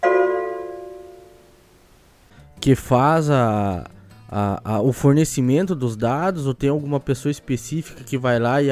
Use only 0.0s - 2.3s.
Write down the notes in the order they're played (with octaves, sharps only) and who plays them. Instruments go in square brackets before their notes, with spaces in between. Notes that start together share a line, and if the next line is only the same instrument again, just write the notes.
[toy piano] F4 F#4 A4 C5 D5 F5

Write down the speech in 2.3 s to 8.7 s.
que faz a, a, a, o fornecimento dos dados ou tem alguma pessoa específica que vai lá e